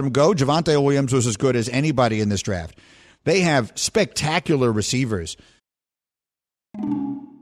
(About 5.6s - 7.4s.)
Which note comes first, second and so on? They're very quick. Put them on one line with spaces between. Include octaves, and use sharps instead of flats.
G#3 B3 D4 C3 C#4